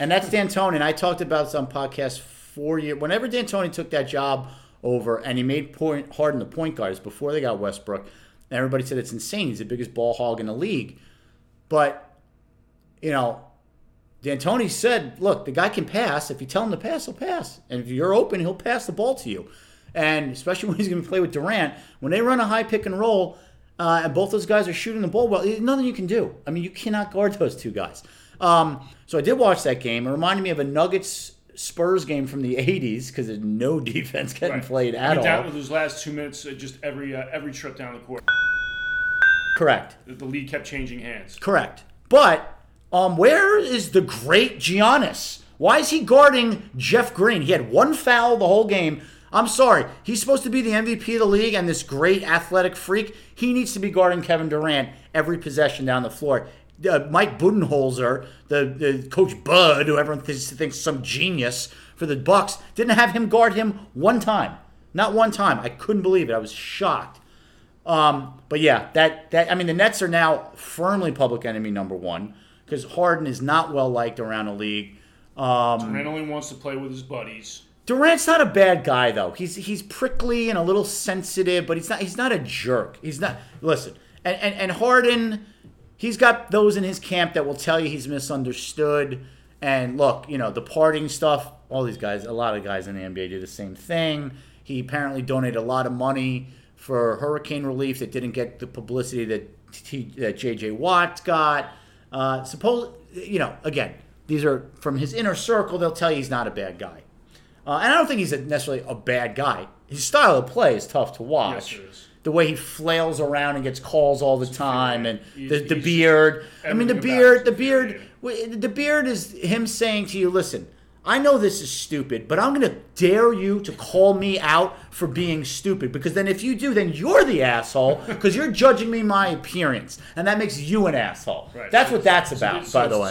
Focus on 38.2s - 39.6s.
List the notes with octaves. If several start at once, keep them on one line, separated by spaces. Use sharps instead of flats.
F#6
G6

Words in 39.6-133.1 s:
Correct. The, the league kept changing hands. Correct. But um, where is the great Giannis? Why is he guarding Jeff Green? He had one foul the whole game. I'm sorry. He's supposed to be the MVP of the league and this great athletic freak. He needs to be guarding Kevin Durant every possession down the floor. Uh, Mike Budenholzer, the, the coach Bud, who everyone thinks, thinks some genius for the Bucks, didn't have him guard him one time. Not one time. I couldn't believe it. I was shocked. Um, but yeah, that that I mean, the Nets are now firmly public enemy number one because Harden is not well liked around the league. Um, Durant only wants to play with his buddies. Durant's not a bad guy though. He's he's prickly and a little sensitive, but he's not he's not a jerk. He's not. Listen, and and, and Harden, he's got those in his camp that will tell you he's misunderstood. And look, you know the parting stuff. All these guys, a lot of guys in the NBA do the same thing. He apparently donated a lot of money for hurricane relief that didn't get the publicity that T, that JJ Watt got. Uh, suppose you know again. These are from his inner circle. They'll tell you he's not a bad guy. Uh, and I don't think he's a, necessarily a bad guy. His style of play is tough to watch. Yes. The way he flails around and gets calls all the time, and He's- the, the beard. I mean, the beard. The beard. The beard is him saying to you, "Listen, I know this is stupid, but I'm going to dare you to call me out for being stupid. Because then, if you do, then you're the asshole because you're judging me my appearance, and that makes you an asshole. Right. That's So what that's about, so by the way.